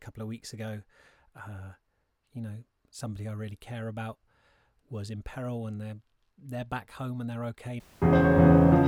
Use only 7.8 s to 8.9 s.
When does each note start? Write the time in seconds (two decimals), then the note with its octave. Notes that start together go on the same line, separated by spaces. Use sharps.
8.02 E1 E2 C#3 G#4
8.13 C5
8.24 C#5
8.36 E1 E2 C#3
8.72 C#3 F3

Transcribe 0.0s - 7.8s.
couple of weeks ago. Uh, you know, somebody I really care about was in peril and they're they're back home and they're okay